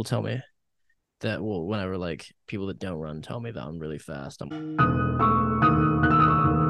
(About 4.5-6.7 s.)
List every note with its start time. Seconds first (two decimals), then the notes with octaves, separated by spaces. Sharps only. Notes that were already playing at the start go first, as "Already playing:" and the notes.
Already playing: D#3
4.79 E1 D#6 F#6
5.19 A3 C#6 E6
5.62 D#2 D#6 F#6
6.02 D#2 F#6
6.11 E6
6.20 D#6
6.28 C#6 E6
6.44 D#2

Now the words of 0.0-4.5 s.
tell me that well, whenever like people that don't run tell me that I'm really fast, I'm